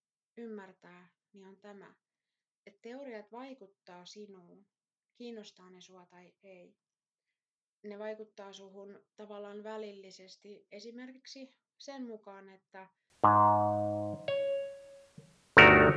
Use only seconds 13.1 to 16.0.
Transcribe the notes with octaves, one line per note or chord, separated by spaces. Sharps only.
G#2
C#5
G1 D2 D#3 A3 F#4 A#4